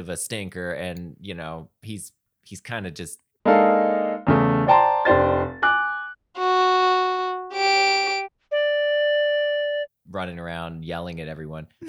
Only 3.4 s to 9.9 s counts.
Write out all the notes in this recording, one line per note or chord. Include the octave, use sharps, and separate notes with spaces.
G#3 A#3 D4 D#4 A4 F5
E2 C#3 A3
C5 D5 G5 A5 A#5 C6
F1 D4 G4 C5 A6
G#5 D6 F#6
F#4
G4 D7
D5